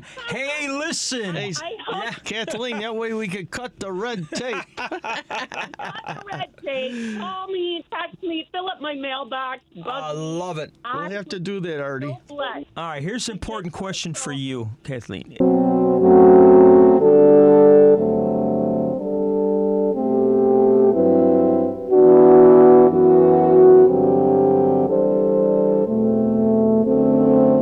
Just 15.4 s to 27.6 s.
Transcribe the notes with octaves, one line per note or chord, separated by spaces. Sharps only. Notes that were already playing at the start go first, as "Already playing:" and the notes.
Already playing: B2 F#3 C4
F#2 F#3 A3 C4 F#4
D3 G3 D4 A4
G2 D3 F#3 A3 C4
G3 D4 A4
B2 A3 C4 G4
G2 F#3 C4 E4 B4
E3 B3 D4 F#4
F#2 E3 B3 F#4
G2 D3 F#3 C4 G4
E3 G3 D4 A4 C5
E2 B2 A3 C4
F#2 D3 A3 C4